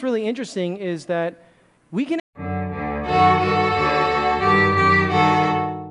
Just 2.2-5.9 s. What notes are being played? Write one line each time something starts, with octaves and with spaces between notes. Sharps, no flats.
F#2 D3
D2 D3
F#2 D#3 F#4 A4
G2 D#3 F#4 A4
D#2 D3
D2 D3
G2 D#3 G4
F#2 D#3 G4
G2 D#3 F#4 A4